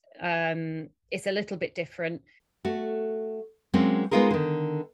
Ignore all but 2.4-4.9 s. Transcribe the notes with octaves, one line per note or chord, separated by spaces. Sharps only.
A3 F#4
F#3 G#3 A#3 C4 C#4
G#3 B3 D#4 F4 G#4 A#4
D3 D#3